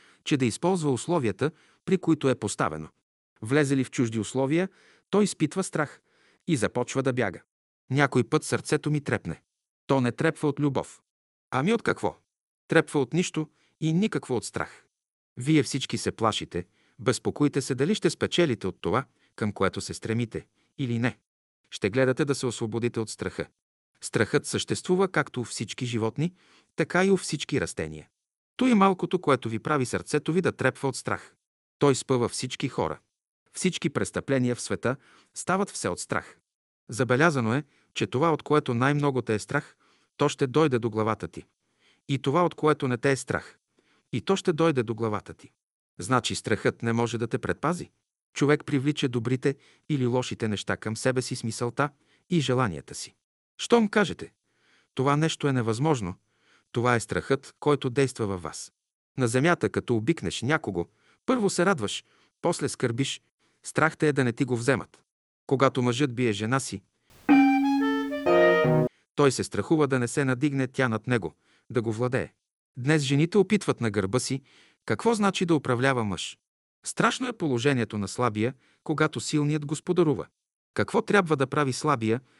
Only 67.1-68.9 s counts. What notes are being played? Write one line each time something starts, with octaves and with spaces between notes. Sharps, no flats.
C#4 G5
G#5
A4
D5
F3 A#4 D#5
B2 D#3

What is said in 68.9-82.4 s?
той се страхува да не се надигне тя над него, да го владее. Днес жените опитват на гърба си какво значи да управлява мъж. Страшно е положението на слабия, когато силният господарува. Какво трябва да прави слабия,